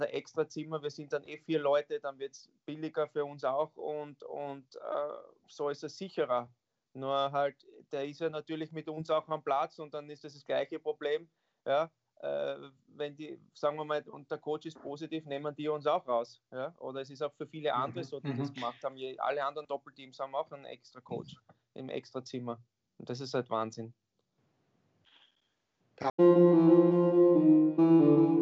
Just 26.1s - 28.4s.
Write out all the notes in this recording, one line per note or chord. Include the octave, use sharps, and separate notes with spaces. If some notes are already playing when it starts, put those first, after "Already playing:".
F3
F3
E3
F3
F3
F3
D#3
E3
D3
E3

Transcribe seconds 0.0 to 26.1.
ein extra Zimmer, wir sind dann eh vier Leute, dann wird es billiger für uns auch und, und äh, so ist es sicherer. Nur halt, der ist ja natürlich mit uns auch am Platz und dann ist das das gleiche Problem, ja, äh, wenn die, sagen wir mal, und der Coach ist positiv, nehmen die uns auch raus. Ja? Oder es ist auch für viele andere mhm. so, die mhm. das gemacht haben. Alle anderen Doppelteams haben auch einen extra Coach im extra Zimmer. Und das ist halt Wahnsinn. Der